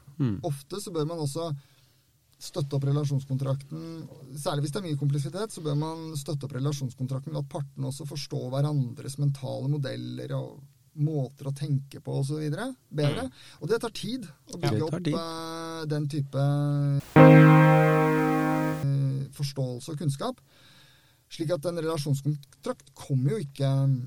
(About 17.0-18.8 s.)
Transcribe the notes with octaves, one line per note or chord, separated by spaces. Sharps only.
D#3 C4 C5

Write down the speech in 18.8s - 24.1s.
forståelse og kunnskap. Slik at en relasjonskontrakt kommer jo ikke